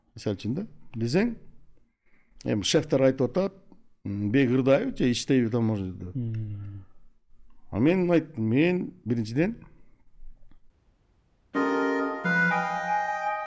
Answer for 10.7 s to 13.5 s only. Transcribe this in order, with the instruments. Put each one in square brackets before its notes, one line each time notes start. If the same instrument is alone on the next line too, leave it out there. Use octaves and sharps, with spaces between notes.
[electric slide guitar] C#4 G4 A4 [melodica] F4 A#4 D#5
[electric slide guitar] F3 [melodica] B4 F5
[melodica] D#5 G5 [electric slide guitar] G#5